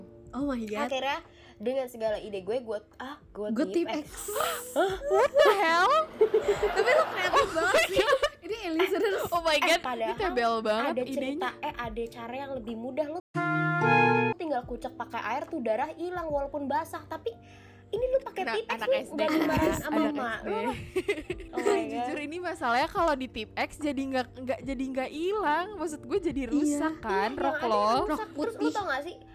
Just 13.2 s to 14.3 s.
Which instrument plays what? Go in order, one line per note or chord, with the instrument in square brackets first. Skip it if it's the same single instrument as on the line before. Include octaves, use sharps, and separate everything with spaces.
[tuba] D#3 [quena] F4
[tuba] B2 [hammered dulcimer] A4 [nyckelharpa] A#4 G#5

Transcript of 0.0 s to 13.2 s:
Oh my god. Akhirnya dengan segala ide gue gue ah gue tip tip X. X. What the hell? Tapi lo kreatif banget sih. Ini god, ini padahal tebel banget ada idenya cerita eh ada cara yang lebih mudah lu